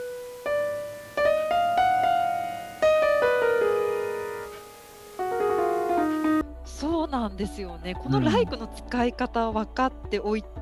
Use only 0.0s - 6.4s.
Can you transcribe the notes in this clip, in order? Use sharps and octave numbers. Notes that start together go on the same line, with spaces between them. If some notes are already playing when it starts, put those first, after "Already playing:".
Already playing: B4
D5
D5
D#5
F5
F#5
F5
D#5
D5
B4
A#4
G#4
F#4
A#4
G#4
F#4
F4
F4
D#4
D#4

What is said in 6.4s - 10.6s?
そうなんですよね。このうん like の使い方分かっておい